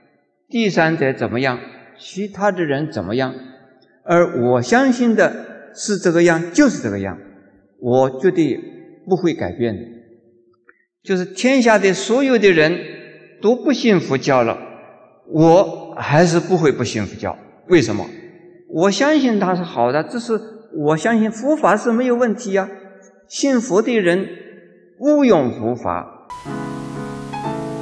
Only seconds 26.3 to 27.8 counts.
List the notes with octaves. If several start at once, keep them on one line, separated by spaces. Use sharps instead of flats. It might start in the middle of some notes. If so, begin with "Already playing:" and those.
Already playing: B5
C#3 E3 G#3 B3
C#3 G#3 B3
G#5
C#3 E3 A3 A5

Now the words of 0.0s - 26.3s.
第三者怎么样，其他的人怎么样，而我相信的是这个样，就是这个样，我绝对不会改变的。就是天下的所有的人都不信佛教了，我。还是不会不信佛教？为什么？我相信它是好的，这是我相信佛法是没有问题呀。信佛的人误用佛法，